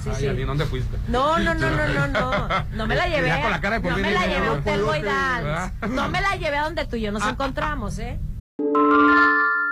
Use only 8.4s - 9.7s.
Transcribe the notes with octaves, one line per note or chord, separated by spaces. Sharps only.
D4 A4
C6 E6
D6 F6
F6 A6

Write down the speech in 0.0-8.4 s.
Sí, Ay, sí. ¿dónde fuiste? No, no, no, no, no, no. No me la llevé. Ya con la cara de no me la llevé a no. Dance. No me la llevé a donde tú y yo nos encontramos, ¿eh?